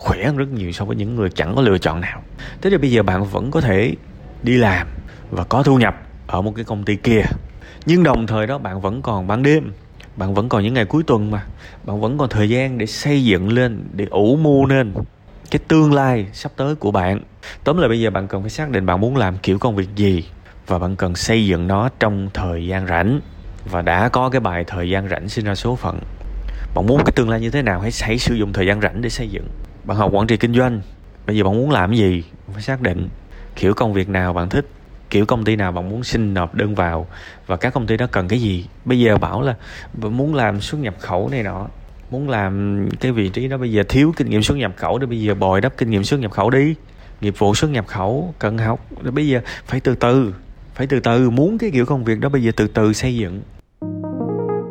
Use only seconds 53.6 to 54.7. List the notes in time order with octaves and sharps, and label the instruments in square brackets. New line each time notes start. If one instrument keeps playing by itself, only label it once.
[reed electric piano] G#2 F3 D#4
D#4
C4
A#2 F3 A#3
G#4
A#4
G#4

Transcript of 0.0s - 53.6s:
khỏe hơn rất nhiều so với những người chẳng có lựa chọn nào. Thế thì bây giờ bạn vẫn có thể đi làm và có thu nhập ở một cái công ty kia nhưng đồng thời đó, bạn vẫn còn ban đêm. Bạn vẫn còn những ngày cuối tuần mà. Bạn vẫn còn thời gian để xây dựng lên, để ủ mưu nên cái tương lai sắp tới của bạn. Tóm lại bây giờ bạn cần phải xác định bạn muốn làm kiểu công việc gì và bạn cần xây dựng nó trong thời gian rảnh. Và đã có cái bài thời gian rảnh sinh ra số phận. Bạn muốn cái tương lai như thế nào, hãy hãy sử dụng thời gian rảnh để xây dựng. Bạn học quản trị kinh doanh. Bây giờ bạn muốn làm gì? Phải xác định kiểu công việc nào bạn thích kiểu công ty nào bạn muốn xin nộp đơn vào và các công ty đó cần cái gì? Bây giờ bảo là muốn làm xuất nhập khẩu này nọ, muốn làm cái vị trí đó bây giờ thiếu kinh nghiệm xuất nhập khẩu để bây giờ bồi đắp kinh nghiệm xuất nhập khẩu đi. Nghiệp vụ xuất nhập khẩu cần học bây giờ phải từ từ, phải từ từ muốn cái kiểu công việc đó bây giờ từ từ xây dựng